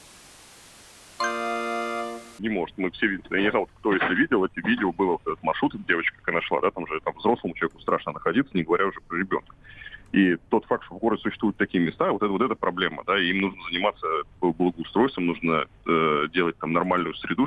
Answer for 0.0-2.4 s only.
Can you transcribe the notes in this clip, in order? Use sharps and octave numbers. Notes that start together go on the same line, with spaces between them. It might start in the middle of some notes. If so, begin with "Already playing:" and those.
A#3 F4 D5 F5 C6 D#6 G6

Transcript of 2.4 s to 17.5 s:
не может. Мы все видели, я не знал, кто если видел эти видео, было вот этот маршрут, девочка, как она шла, да, там же там взрослому человеку страшно находиться, не говоря уже про ребенка. И тот факт, что в городе существуют такие места, вот это вот эта проблема, да, им нужно заниматься благоустройством, нужно э, делать там нормальную среду,